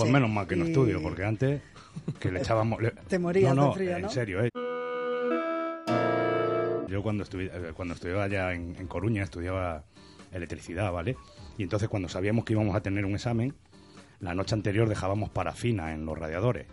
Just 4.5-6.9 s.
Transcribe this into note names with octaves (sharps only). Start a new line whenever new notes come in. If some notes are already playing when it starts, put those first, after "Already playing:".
B3
E4
F2 A#2 D3 E4